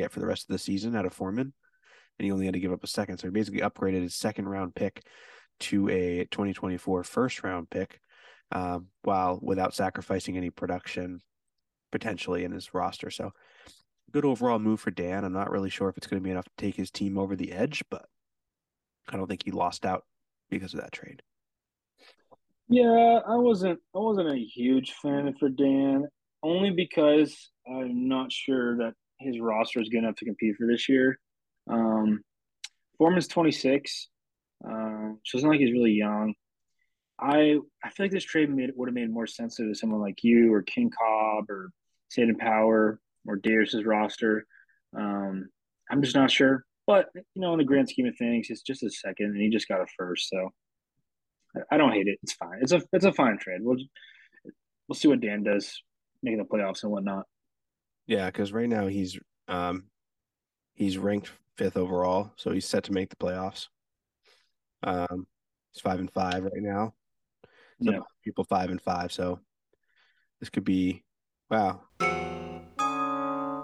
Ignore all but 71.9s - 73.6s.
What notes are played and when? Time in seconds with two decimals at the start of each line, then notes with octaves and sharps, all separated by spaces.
72.00 E2 F3 F#3 E6 C#7
72.79 D3 C#4 G#5 D#6